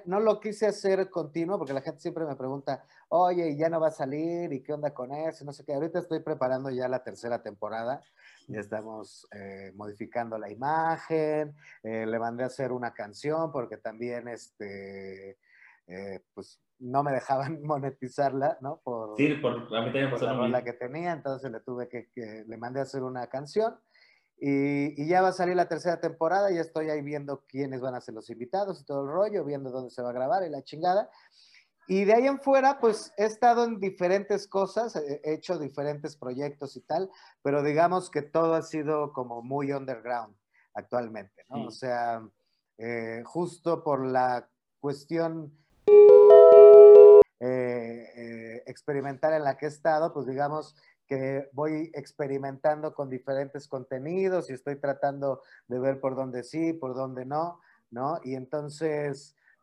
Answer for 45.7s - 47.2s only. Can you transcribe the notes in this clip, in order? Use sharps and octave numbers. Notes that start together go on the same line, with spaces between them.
G#4
B4
E5
G#4
G#4
B4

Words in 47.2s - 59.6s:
eh, eh, experimental en la que he estado, pues digamos que voy experimentando con diferentes contenidos y estoy tratando de ver por dónde sí, por dónde no, ¿no? Y entonces,